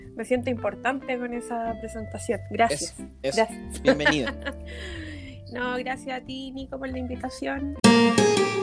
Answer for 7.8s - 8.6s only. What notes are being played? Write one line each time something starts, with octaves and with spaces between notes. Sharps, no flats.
A#3
G#4
G4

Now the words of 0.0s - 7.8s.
me siento importante con esa presentación. Gracias. Eso, eso. Gracias. Bienvenida. No, gracias a ti, Nico, por la invitación.